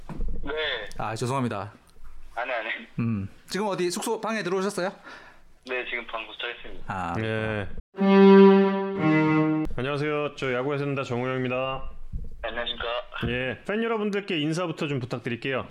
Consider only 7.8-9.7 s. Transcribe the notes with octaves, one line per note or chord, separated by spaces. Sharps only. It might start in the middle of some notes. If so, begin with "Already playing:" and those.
G3
D#3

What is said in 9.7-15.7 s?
안녕하세요. 저 야구의 선다 정우영입니다. 안녕하십니까. 예. 팬 여러분들께 인사부터 좀 부탁드릴게요.